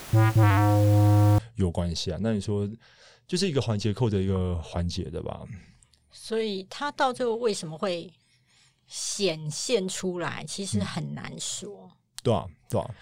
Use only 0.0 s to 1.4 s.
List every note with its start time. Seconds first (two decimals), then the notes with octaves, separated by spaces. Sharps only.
0.13 A2
0.36 A2
0.43 G#2
0.50 G2
0.57 G#2